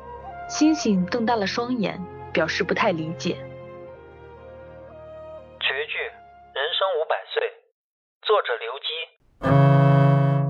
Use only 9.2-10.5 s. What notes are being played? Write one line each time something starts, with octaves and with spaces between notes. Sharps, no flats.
C#3 E3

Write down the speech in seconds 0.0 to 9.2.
星星瞪大了双眼，表示不太理解。绝句《人生五百岁》，作者刘基，